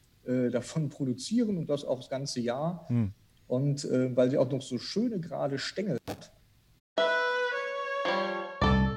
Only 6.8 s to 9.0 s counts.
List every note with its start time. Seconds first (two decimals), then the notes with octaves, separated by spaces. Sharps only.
6.98 B4 E5
7.54 C#5
8.05 F3 G3
8.61 C2 A2 A4 D5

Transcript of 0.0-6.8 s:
äh, davon produzieren und das auch das ganze Jahr. Mhm. Und äh, weil sie auch noch so schöne gerade Stängel hat,